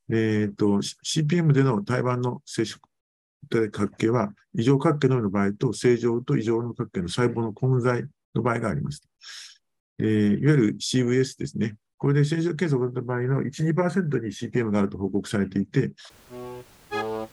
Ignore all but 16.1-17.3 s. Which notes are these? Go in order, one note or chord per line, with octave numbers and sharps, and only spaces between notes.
B2
A2 G#4 G#5